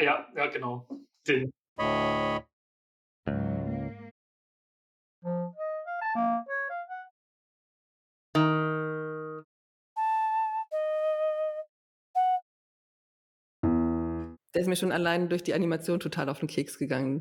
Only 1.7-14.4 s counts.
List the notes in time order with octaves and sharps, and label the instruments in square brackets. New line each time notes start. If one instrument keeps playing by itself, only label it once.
[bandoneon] D2 A2 C#5 D#5 B5
[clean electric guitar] C#2 [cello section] G#2 F#3
[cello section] A#3
[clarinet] F3
D#5
F5
A5
A#3
C#5
F5
F#5
[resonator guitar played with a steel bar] D#3
[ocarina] A5
D#5
F#5
[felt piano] E2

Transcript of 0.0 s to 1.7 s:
Ja, ja, genau. Den.